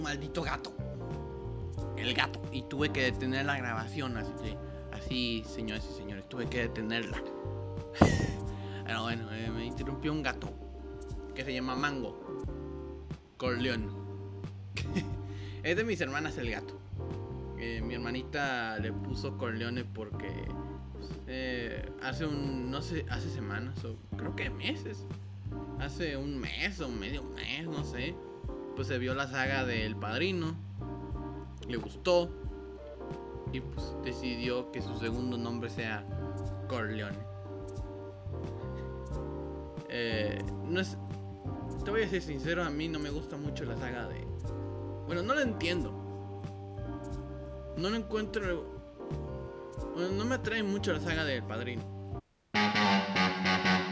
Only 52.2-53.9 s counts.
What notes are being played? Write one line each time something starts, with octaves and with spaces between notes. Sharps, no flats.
G#2
G#2
G2
F#2
F#2
F#2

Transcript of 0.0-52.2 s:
maldito gato. El gato. Y tuve que detener la grabación, así así, señores y señores, tuve que detenerla. Pero bueno, eh, me interrumpió un gato que se llama Mango Corleón. es de mis hermanas el gato. Eh, mi hermanita le puso Corleone porque eh, hace un, no sé, hace semanas o creo que meses, hace un mes o medio mes, no sé, pues se vio la saga del Padrino, le gustó y pues decidió que su segundo nombre sea Corleone. Eh, no es, te voy a ser sincero, a mí no me gusta mucho la saga de, bueno, no la entiendo, no lo encuentro bueno, no me atrae mucho la saga del padrino.